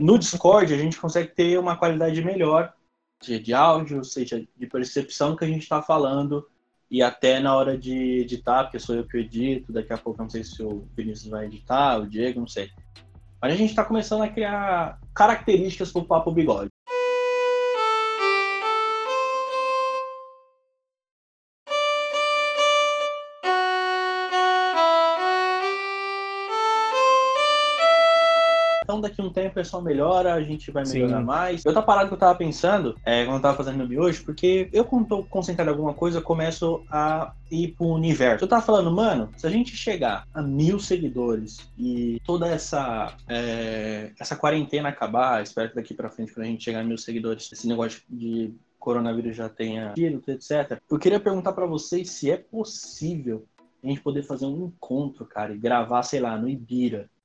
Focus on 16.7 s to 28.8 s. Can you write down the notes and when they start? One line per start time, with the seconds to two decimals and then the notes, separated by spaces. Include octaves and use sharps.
16.89 B4
17.76 A4
18.19 G4
18.63 A4
19.07 C5
19.50 C5
21.68 D5
22.13 D5
22.56 D5
23.44 F#4
24.31 F#4
24.75 E4
25.18 F#4
25.62 G4
26.49 A4
26.93 C5
27.37 D5
27.80 E5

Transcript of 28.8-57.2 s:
Então daqui a um tempo é só melhora, a gente vai melhorar Sim. mais. Outra parada que eu tava pensando, é, quando eu tava fazendo meu miojo, porque eu quando tô concentrado em alguma coisa, eu começo a ir pro universo. Eu tava falando, mano, se a gente chegar a mil seguidores e toda essa, é, essa quarentena acabar, espero que daqui pra frente, quando a gente chegar a mil seguidores, esse negócio de coronavírus já tenha tido, etc. Eu queria perguntar pra vocês se é possível a gente poder fazer um encontro, cara, e gravar, sei lá, no Ibira.